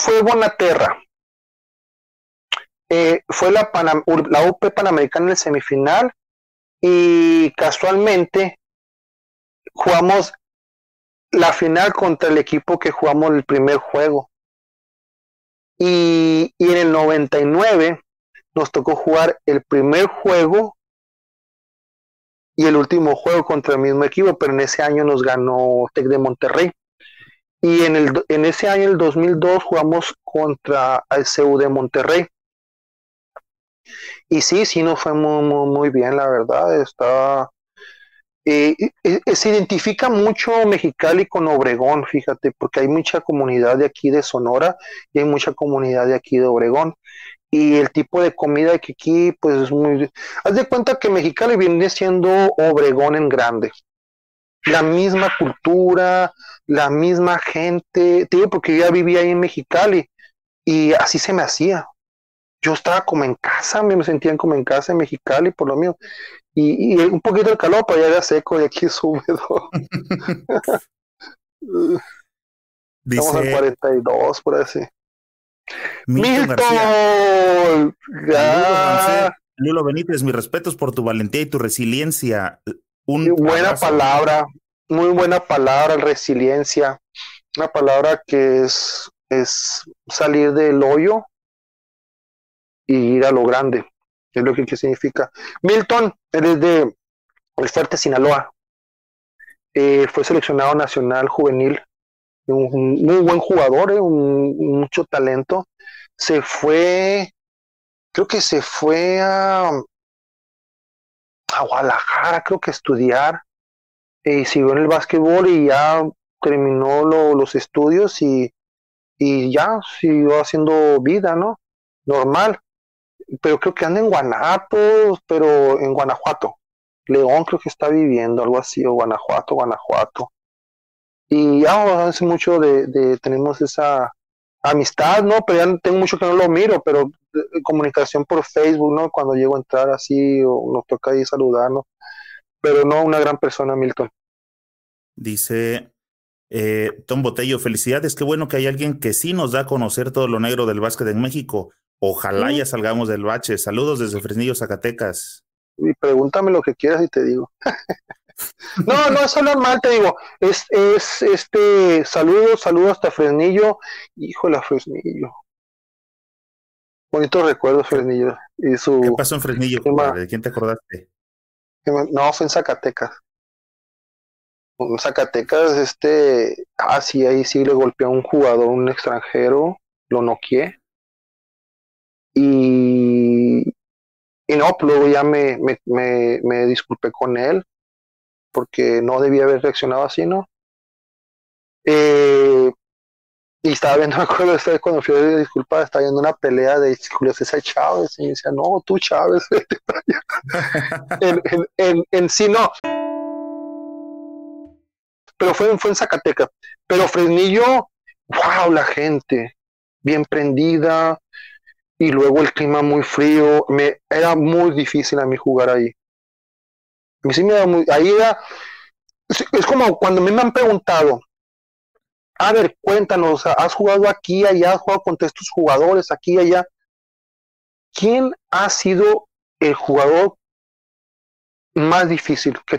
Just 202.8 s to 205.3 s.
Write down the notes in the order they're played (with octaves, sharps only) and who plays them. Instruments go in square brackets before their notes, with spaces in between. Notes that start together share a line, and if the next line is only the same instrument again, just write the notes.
[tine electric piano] D4 E4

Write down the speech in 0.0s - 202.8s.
fue Bonaterra. Eh, fue la, la UP Panamericana en el semifinal y casualmente jugamos la final contra el equipo que jugamos el primer juego. Y, y en el 99 nos tocó jugar el primer juego y el último juego contra el mismo equipo, pero en ese año nos ganó Tec de Monterrey. Y en, el, en ese año, el 2002, jugamos contra el CU de Monterrey. Y sí, sí, nos fue muy, muy, muy bien, la verdad. Estaba, eh, eh, se identifica mucho Mexicali con Obregón, fíjate, porque hay mucha comunidad de aquí de Sonora y hay mucha comunidad de aquí de Obregón. Y el tipo de comida que aquí, pues es muy... Haz de cuenta que Mexicali viene siendo Obregón en grande. la misma cultura, la misma gente, digo porque yo ya vivía ahí en Mexicali y así se me hacía. Yo estaba como en casa, me sentían como en casa en Mexicali por lo mío. Y, un poquito de calor, pero ya era seco y aquí es húmedo. Dice, Estamos en 42, por así. Milton, Lulo Benítez, mis respetos por tu valentía y tu resiliencia. Un buena palabra, muy buena palabra, resiliencia. Una palabra que es, es salir del hoyo y ir a lo grande. Es lo que, significa. Milton, eres de El Fuerte, Sinaloa. Eh, fue seleccionado nacional juvenil. Un, muy buen jugador, eh, un, mucho talento. Se fue, creo que se fue a, a Guadalajara, creo que a estudiar y siguió en el básquetbol y ya terminó los estudios y, y ya siguió haciendo vida, ¿no? Normal. Pero creo que anda en Guanajuato, pero en Guanajuato. León creo que está viviendo, algo así, o Guanajuato, Guanajuato. Y ya hace mucho de, tenemos esa amistad, ¿no? Pero ya tengo mucho que no lo miro, pero comunicación por Facebook, ¿no? Cuando llego a entrar así, o nos toca ahí saludarnos pero no una gran persona, Milton. Dice eh, Tom Botello, felicidades, qué bueno que hay alguien que sí nos da a conocer todo lo negro del básquet en México. Ojalá ya salgamos del bache. Saludos desde Fresnillo, Zacatecas. Y pregúntame lo que quieras y te digo. no, no, eso normal, te digo. Es, es este, saludos, saludos hasta Fresnillo. Híjole, Fresnillo. Bonitos recuerdos, Fresnillo. Y su, ¿Qué pasó en Fresnillo? ¿De quién te acordaste? No, fue en Zacatecas. En Zacatecas, este, ah, sí, ahí sí le golpeó a un jugador, un extranjero, lo noqueé. Y, y no, pues luego ya me, me, me, me disculpé con él, porque no debía haber reaccionado así, ¿no? Eh, y estaba viendo, me acuerdo, esta vez cuando fui a disculpar, estaba viendo una pelea de Julio César Chávez, y me decía, no, tú Chávez, en, en, en, sí no,